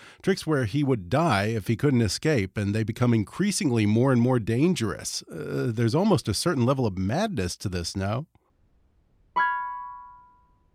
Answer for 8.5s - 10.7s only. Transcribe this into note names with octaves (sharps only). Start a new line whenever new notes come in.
B5 C#6 F6 G#6